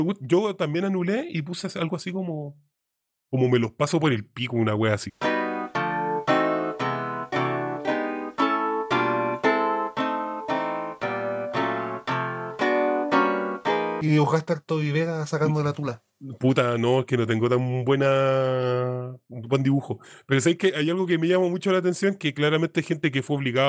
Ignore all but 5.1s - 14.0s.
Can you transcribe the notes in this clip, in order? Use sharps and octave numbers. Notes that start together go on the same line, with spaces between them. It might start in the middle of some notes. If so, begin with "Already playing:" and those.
G3 B3 D#4 F#4 B4
D3 F3 A3
E3 A3 C4 D#4 F#4
C3 E3 G#3 B3
C3 E3 A3 D4 F#4
G#3 B3 D#4 G4
A3 C#4 E4 A4
B2 G3 A#3 D4 F4
G#3 C4 E4 A4
A3 C4 D#4
E3 A3 C4 D#4
A#2 G3 B3
A#2 F#3 A3 C#4 F4
C3 F3 A3
G#3 B3 D4 F#4
G3 A#3 C#4 F#4 B4
F3 A#3 D#4 G#4 B4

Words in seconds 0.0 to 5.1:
gusta, yo también anulé y puse algo así como, como me los paso por el pico, una wea así.